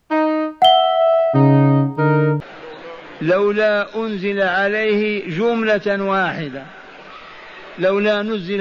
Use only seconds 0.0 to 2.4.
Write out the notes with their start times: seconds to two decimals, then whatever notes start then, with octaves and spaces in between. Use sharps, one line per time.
0.11 D#4
0.62 E5 F#5 G7
1.34 C#3 D#4
1.98 D3 D#4 A#4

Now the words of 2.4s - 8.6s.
لولا أنزل عليه جملة واحدة لولا نزل